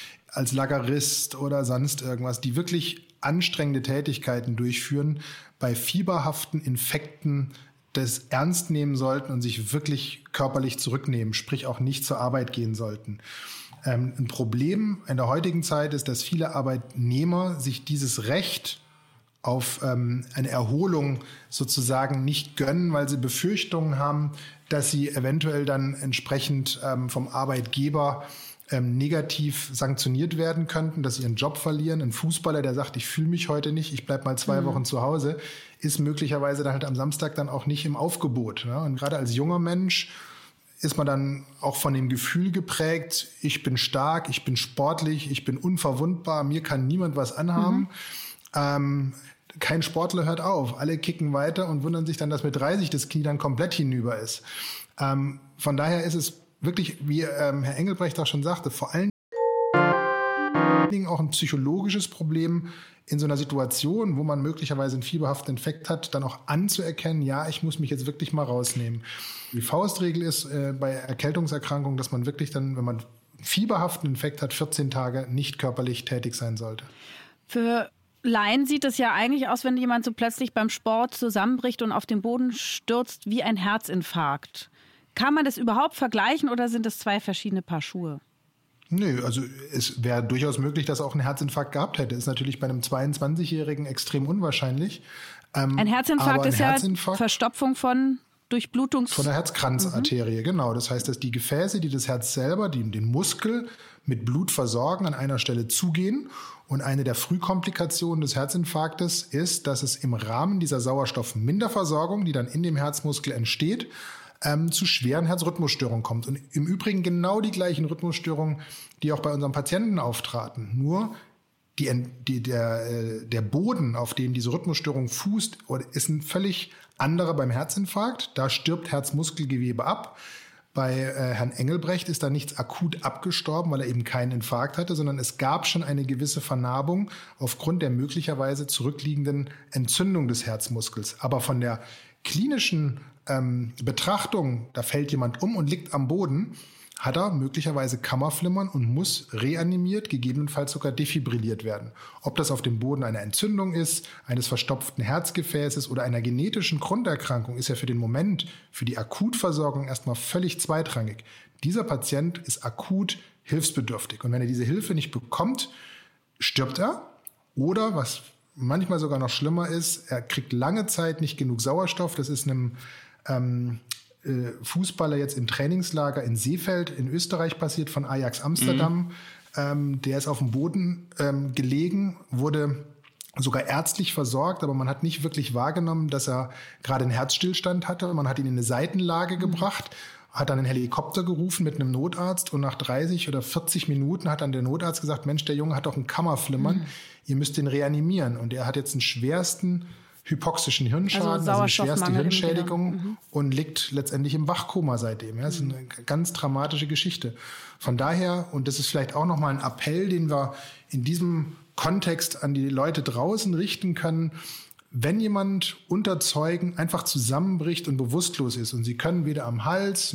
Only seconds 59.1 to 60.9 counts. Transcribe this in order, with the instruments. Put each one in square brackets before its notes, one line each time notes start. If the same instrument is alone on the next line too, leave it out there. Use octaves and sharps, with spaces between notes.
[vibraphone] A#4 C5 A5
[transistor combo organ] D3 F3 F4 [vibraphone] C5 C6
[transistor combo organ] G4
[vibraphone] D4
[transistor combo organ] D#3 F3 C#4 [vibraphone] D#4 B4 D#6